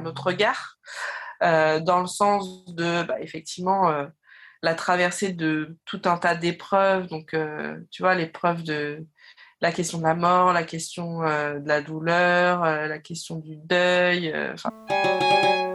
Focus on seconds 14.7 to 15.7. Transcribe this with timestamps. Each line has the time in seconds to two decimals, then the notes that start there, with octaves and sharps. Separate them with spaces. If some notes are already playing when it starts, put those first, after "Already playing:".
Already playing: A3
14.90 G3 G#5
15.04 F#3
15.20 F#3 G#5
15.31 G3
15.43 F#3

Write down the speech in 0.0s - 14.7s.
autre regard, euh, dans le sens de, bah, effectivement, euh, la traversée de tout un tas d'épreuves. Donc, euh, tu vois, l'épreuve de la question de la mort, la question de la douleur, la question du deuil, enfin,